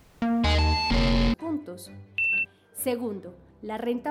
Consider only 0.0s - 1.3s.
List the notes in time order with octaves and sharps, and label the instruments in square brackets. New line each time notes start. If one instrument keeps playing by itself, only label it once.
[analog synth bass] A#3
[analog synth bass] D#2 [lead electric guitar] D#5 G#5
[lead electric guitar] A5
[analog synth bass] F1 [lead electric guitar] A#3 C#5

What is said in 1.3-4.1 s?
puntos. Segundo, la renta